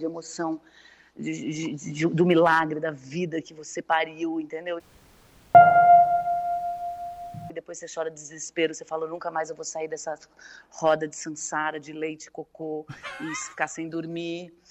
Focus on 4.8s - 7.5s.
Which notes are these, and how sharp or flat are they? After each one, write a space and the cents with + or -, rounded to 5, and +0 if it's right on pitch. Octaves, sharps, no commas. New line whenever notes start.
F5 +5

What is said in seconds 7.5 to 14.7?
E depois você chora de desespero, você fala, nunca mais eu vou sair dessa roda de sansara, de leite, cocô, e ficar sem dormir.